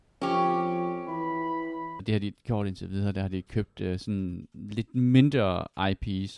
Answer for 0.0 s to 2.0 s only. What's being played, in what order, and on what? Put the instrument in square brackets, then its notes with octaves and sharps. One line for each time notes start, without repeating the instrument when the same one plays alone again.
[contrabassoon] F2 [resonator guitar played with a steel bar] C#4 G4
[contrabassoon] E3 [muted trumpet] B5